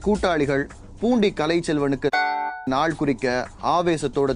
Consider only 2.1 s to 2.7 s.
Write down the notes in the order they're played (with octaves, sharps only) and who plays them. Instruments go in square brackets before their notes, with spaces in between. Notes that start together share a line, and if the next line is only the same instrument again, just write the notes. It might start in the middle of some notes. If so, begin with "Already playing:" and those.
[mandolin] A3 D4 G4 F#5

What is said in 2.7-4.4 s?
நாள் குறிக்க ஆவேசத்தோட